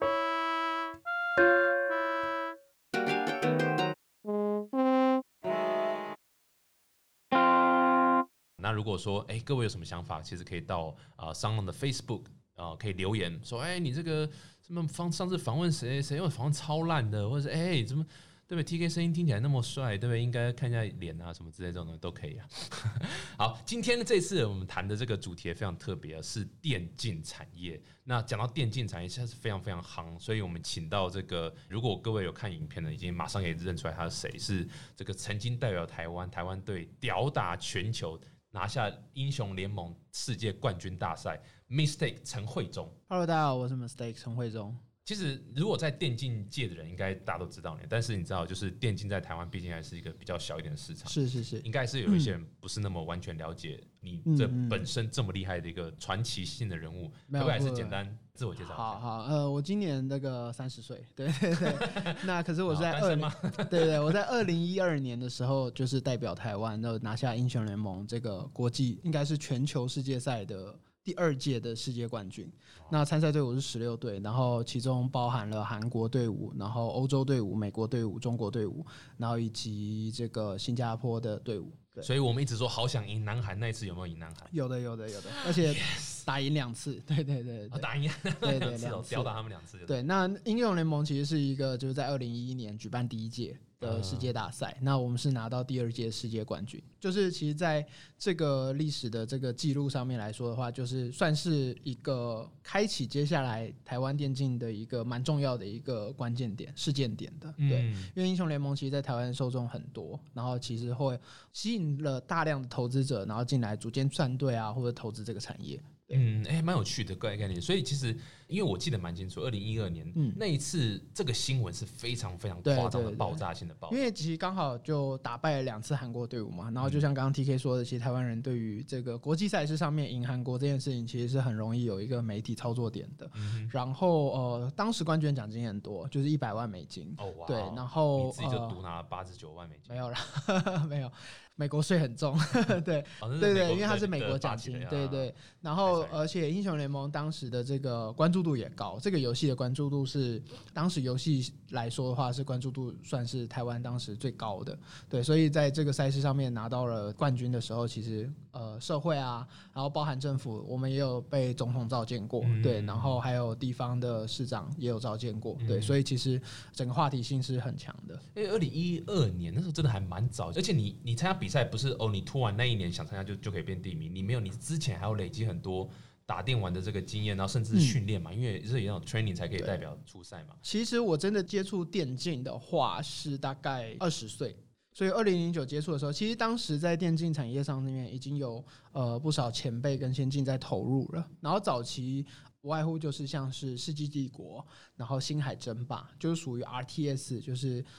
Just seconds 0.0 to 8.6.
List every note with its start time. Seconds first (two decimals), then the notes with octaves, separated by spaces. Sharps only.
0.02 E4 C#5
1.06 F5
1.37 F4 C#5 G6 A6
1.90 E4
2.94 G3 A#3 F#4
3.07 D4 G4 F5 G#5
3.27 A4 C#5 G5
3.42 D#3 A3 B3
3.59 G4 C5
3.78 F#3 A#5
4.26 G#3
4.73 C4
5.44 D#3 F#3 G#3 A3 E5
7.32 C4 F4